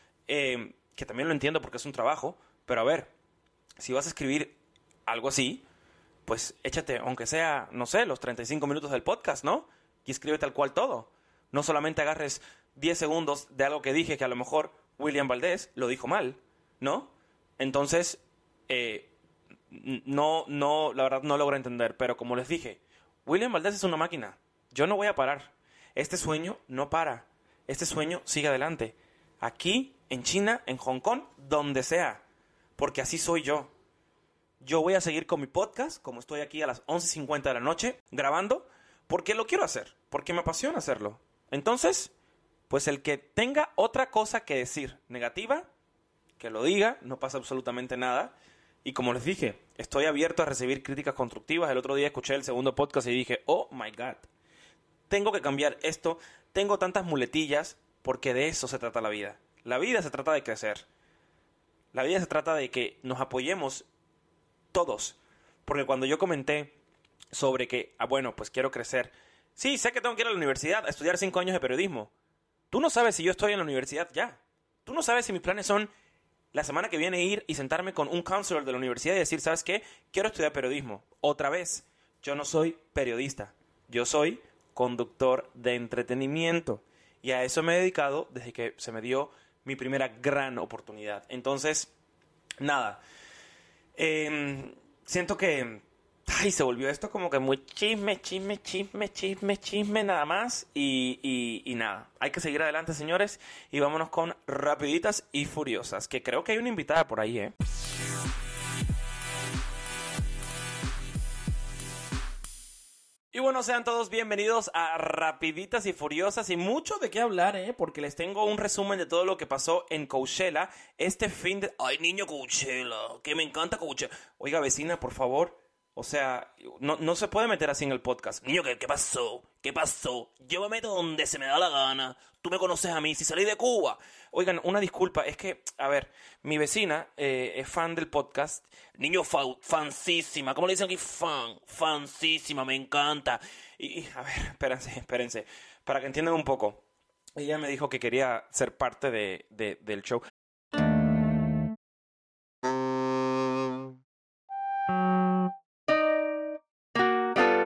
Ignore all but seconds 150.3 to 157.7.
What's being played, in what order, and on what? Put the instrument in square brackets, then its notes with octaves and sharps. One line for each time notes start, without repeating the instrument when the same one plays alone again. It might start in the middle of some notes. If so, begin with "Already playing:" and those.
[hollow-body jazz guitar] D#2 D4 [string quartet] A3
[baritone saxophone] C3
[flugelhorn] G5
[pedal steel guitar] F#3
[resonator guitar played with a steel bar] D#4 D5
A#3 F#4
G3 B3 F4 A4 B4